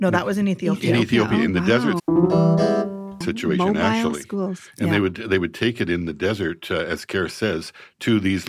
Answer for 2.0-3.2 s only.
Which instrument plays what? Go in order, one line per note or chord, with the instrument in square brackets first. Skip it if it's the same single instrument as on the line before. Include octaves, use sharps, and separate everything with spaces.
[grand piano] E3
F3
F#3
[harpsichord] E3 [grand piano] G3
[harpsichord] G#3 B3 E4 G4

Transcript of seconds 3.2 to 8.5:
situation, Mobile actually. schools. And Yeah. they would they would take it in the desert, uh, as Karis says, to these